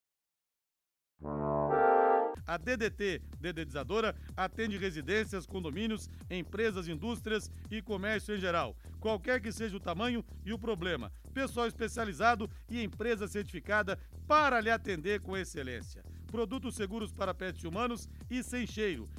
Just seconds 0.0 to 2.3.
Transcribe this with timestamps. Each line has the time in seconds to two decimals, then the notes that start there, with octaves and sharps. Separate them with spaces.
1.22 D2
1.69 A#3 C4 D#4 G4 A4 A#4